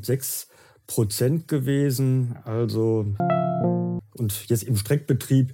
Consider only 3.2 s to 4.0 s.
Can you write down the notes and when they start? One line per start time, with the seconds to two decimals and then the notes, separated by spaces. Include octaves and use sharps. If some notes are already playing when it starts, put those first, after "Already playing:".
Already playing: C#3 F3 F5
3.30 E5
3.61 A#2 F3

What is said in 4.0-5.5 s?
und jetzt im Streckbetrieb